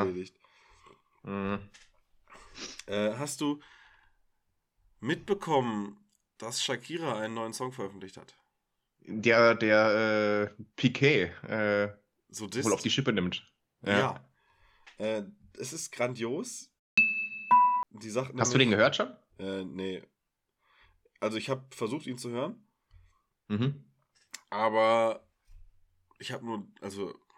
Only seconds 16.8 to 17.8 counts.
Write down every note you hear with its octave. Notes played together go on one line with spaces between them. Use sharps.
E7
B5